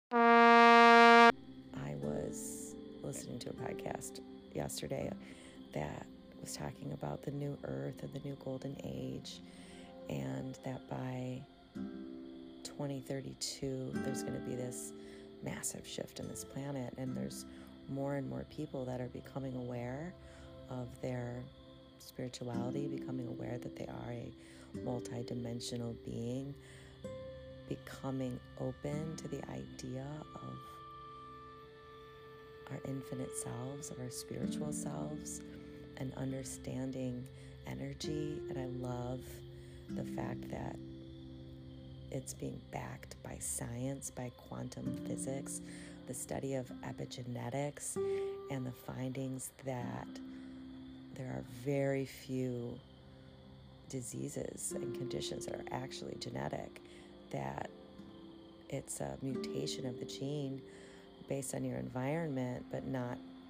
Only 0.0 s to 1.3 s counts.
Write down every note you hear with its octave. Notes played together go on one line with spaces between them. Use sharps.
A#3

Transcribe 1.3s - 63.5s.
I was listening to a podcast yesterday that was talking about the new earth and the new golden age, and that by 2032, there's going to be this massive shift in this planet, and there's more and more people that are becoming aware of their spirituality, becoming aware that they are a multidimensional being, becoming open to the idea of our infinite selves, of our spiritual selves, and understanding energy. And I love the fact that it's being backed by science, by quantum physics, the study of epigenetics, and the findings that there are very few diseases and conditions that are actually genetic, that it's a mutation of the gene based on your environment, but not